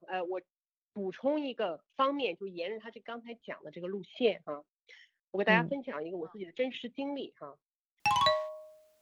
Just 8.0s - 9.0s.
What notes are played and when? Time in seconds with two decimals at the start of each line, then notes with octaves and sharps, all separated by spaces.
8.06 G#5
8.11 C6
8.16 B5
8.21 C#6
8.26 D#5